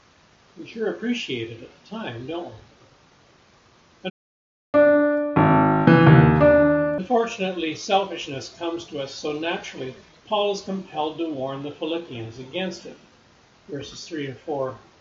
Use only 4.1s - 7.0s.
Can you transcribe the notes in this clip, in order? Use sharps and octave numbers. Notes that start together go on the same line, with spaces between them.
D4
G#1
E3
D#2
D4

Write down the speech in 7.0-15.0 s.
Unfortunately, selfishness comes to us so naturally, Paul is compelled to warn the Philippians against it. Verses 3 and 4